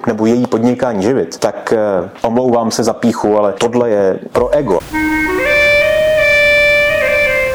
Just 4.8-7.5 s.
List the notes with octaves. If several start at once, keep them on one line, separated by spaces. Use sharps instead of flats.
D#4
D#4
F#4
C5
D5
D#5
D5
D#5
C5
D5
C5